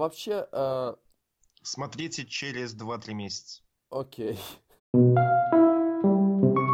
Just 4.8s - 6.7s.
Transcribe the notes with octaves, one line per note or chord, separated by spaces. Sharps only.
B2
F5
E4
G3
C3
C#6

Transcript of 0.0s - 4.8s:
вообще... Э... Смотрите через 2-3 месяца. Окей.